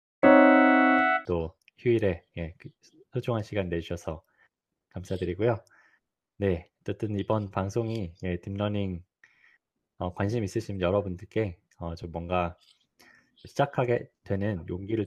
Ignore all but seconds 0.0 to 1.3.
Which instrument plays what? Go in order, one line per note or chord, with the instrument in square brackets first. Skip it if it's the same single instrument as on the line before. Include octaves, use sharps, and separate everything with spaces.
[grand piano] C4 D#4 C#5 [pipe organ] E5 F#5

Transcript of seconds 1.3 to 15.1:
또 휴일에, 예, 그 소중한 시간 내주셔서 감사드리고요. 네, 어쨌든 이번 방송이, 예, 딥러닝, 어, 관심 있으신 여러분들께, 어, 좀 뭔가, 시작하게 되는 용기를